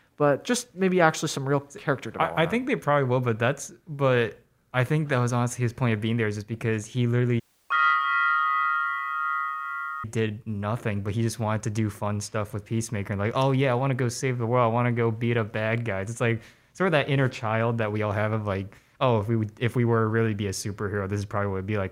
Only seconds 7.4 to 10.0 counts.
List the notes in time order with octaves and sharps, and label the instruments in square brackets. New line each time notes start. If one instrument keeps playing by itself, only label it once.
[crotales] C#6 D#6 F6 A#6 B6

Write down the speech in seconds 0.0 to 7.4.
but just maybe actually some real character development. I, I think they probably will, but that's but I think that was honestly his point of being there is just because he literally